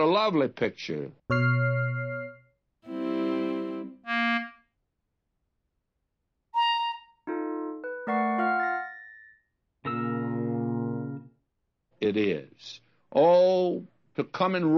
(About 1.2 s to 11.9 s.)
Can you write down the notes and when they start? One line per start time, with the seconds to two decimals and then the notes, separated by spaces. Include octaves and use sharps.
1.30 B2 C#5 F6 C7
2.87 G3 C4 E4
4.06 A#3
6.54 A#5
7.27 D#4 F4 A4
7.84 B4
8.07 A3 A#4 D5 F#5 C#6 C7
8.38 F4 F5 F#5 F6
8.60 A6 A#6
9.85 A#2 C#3 A#4 E6